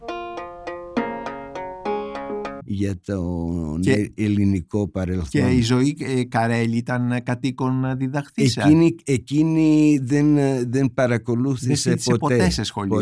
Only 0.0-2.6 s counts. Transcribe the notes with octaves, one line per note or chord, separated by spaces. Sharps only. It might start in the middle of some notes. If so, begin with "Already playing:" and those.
Already playing: A#3
F4
F3
F3
C#3 A#3
C#3
F#3
G#3 C#4
C#3
G#3
C#3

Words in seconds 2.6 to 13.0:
για το Και- ελληνικό παρελθόν. Και η ζωή ε, Καρέλη ήταν κατοίκον διδαχθής. Εκείνη, εκείνη δεν, δεν παρακολούθησε Δεν φίτησε ποτέ. ποτέ σε σχολείο.